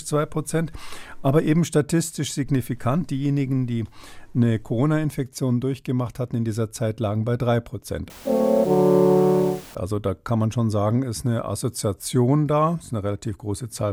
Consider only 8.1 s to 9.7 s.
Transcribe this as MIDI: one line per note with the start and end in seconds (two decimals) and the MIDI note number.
8.27 8.63 54
8.27 8.63 57
8.27 8.63 58
8.27 8.63 60
8.27 8.63 73
8.66 9.54 50
8.66 9.54 54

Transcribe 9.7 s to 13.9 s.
Also da kann man schon sagen, ist eine Assoziation da, ist eine relativ große Zahl